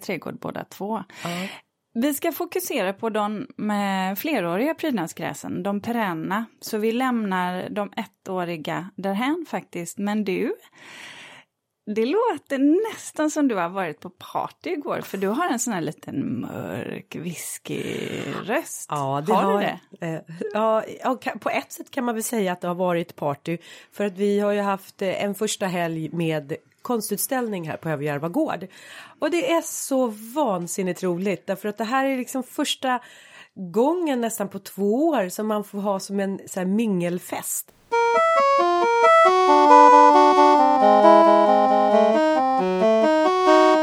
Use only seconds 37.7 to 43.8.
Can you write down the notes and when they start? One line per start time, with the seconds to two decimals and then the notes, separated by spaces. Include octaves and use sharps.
37.92 A#4
38.15 E5
38.36 C#5
38.59 F4
38.81 A#4
39.03 E5
39.25 F#4
39.48 D4
39.70 B4
39.92 D4
40.14 F#4
40.37 D4
40.58 C4
40.81 G#3
41.03 E4
41.25 G#3
41.47 C4
41.69 G#3
41.92 A3
42.14 D#4
42.36 C4
42.58 F#3
42.80 A3
43.02 D#4
43.25 F#4
43.46 D#4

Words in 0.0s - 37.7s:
trädgård båda två. Ja. Vi ska fokusera på de med fleråriga prydnadsgräsen, de perenna. Så vi lämnar de ettåriga därhän faktiskt. Men du, det låter nästan som du har varit på party igår, för du har en sån här liten mörk whiskyröst. Ja, det har, har du det? Eh, ja, på ett sätt kan man väl säga att det har varit party. För att vi har ju haft eh, en första helg med konstutställning här på Överjärva gård. Och det är så vansinnigt roligt därför att det här är liksom första gången nästan på två år som man får ha som en så här, mingelfest.